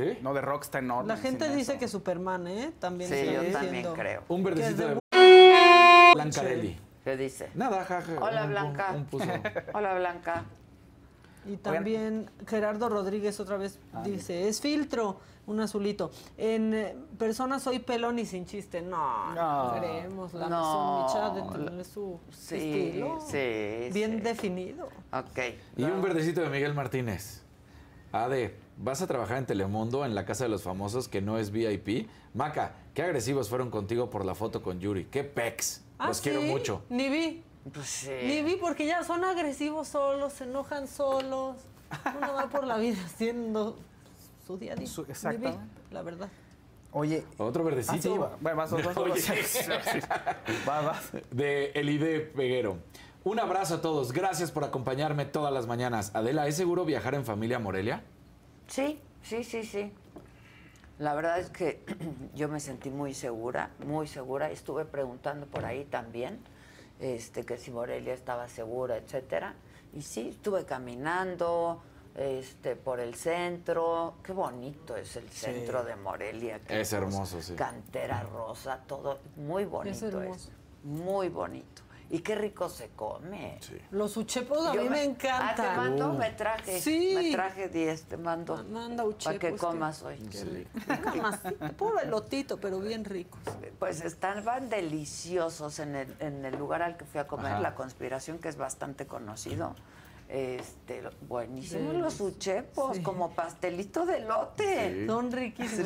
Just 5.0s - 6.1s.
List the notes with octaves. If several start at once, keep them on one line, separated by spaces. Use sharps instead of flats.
F#4
F4